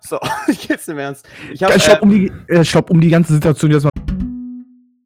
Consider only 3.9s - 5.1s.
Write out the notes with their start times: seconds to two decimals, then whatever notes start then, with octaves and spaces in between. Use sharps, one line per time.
3.96 E3
4.08 F#3
4.20 B3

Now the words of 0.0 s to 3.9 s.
So, jetzt im Ernst. Ich hab, Ja, stopp, äh, um die, äh, stopp, um die ganze Situation jetzt mal